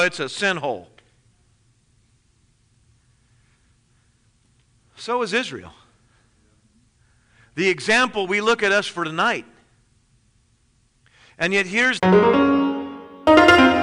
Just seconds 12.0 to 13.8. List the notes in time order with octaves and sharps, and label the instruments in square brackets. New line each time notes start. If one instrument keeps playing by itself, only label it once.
[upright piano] F#3
G#3
A#3
C#4
D#4
F4
F4
C4